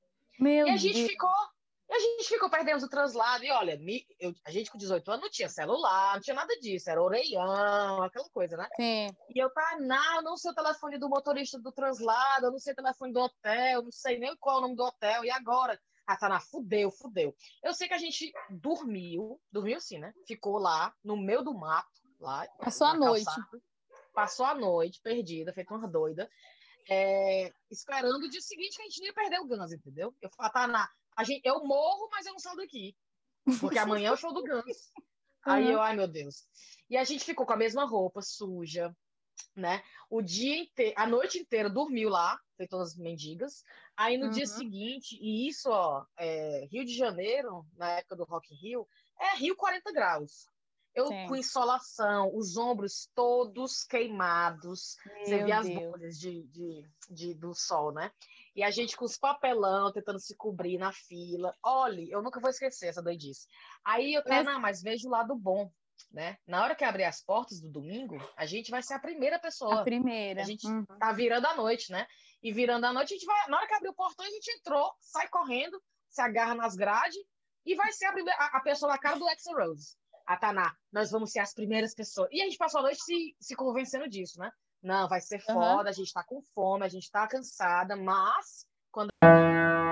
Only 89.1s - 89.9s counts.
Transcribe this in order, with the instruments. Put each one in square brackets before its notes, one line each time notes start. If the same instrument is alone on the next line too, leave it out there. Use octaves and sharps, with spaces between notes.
[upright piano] E3